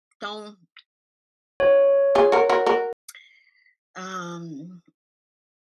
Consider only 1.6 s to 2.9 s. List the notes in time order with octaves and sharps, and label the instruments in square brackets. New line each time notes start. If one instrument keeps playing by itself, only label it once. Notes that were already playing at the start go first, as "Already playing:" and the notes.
Already playing: [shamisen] D#4 F#4 [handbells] C#5
[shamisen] F4 G#4
F#4 A#4
F#4 A#4
F#4 A#4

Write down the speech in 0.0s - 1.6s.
tão.